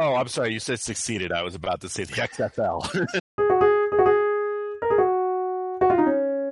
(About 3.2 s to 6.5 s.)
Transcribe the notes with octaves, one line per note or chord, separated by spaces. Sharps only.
G#4
F#4
G#4
G#4
F#4
G#4
A#4
G#4
F#4
F#4
F4
D#4
C#4